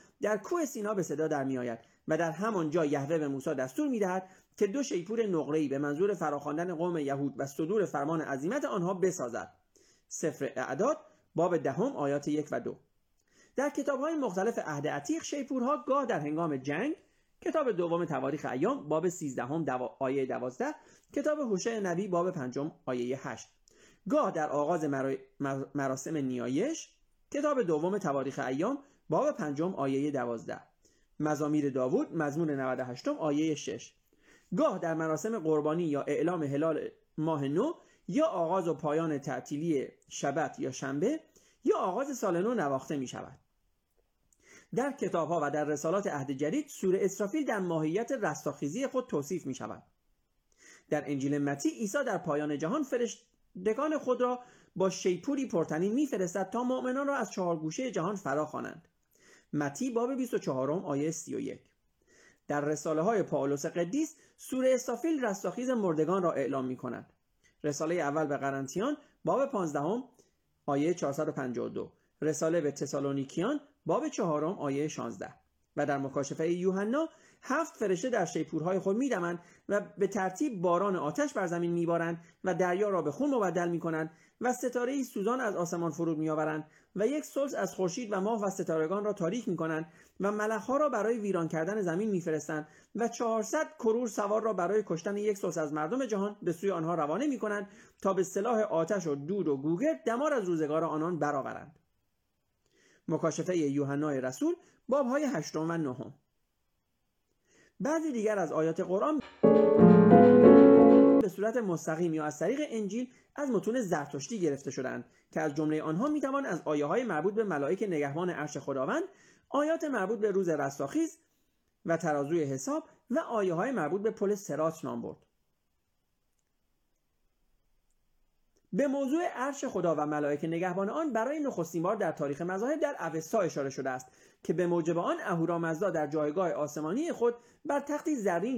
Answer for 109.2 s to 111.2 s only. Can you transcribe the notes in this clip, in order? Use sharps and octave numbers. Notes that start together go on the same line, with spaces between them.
A3 D4 G#4 C#5
A2 F3 G#3
G#3 B3 F4 B4
A3 C#4 F#4 A4 C#5
A3 C#4 F4 B4